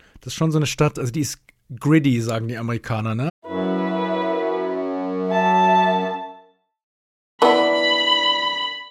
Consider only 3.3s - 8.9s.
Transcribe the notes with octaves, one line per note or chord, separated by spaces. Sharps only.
F#2 E4 B4
E5 A5
E3 B3 D4 A#4 B5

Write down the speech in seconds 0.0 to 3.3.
das ist schon so eine Stadt, also die ist gritty, sagen die Amerikaner, ne?